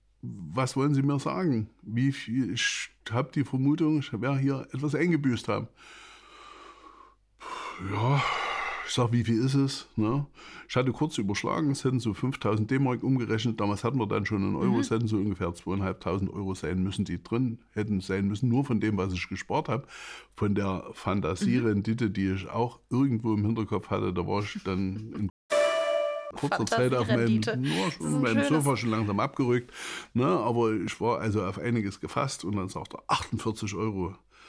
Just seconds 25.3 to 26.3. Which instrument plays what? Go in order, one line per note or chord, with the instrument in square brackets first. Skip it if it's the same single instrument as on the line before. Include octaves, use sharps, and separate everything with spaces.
[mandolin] D5 [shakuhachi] E5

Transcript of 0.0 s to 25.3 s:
Was wollen Sie mir sagen? Wie viel? Ich habe die Vermutung, ich werde hier etwas eingebüßt haben. Ja, ich sag, wie viel ist es? Ne? Ich hatte kurz überschlagen, es hätten so 5000 D-Mark umgerechnet. Damals hatten wir dann schon einen Euro, es hätten so ungefähr 2500 Euro sein müssen, die drin hätten sein müssen, nur von dem, was ich gespart habe. Von der Fantasierendite, die ich auch irgendwo im Hinterkopf hatte, da war ich dann in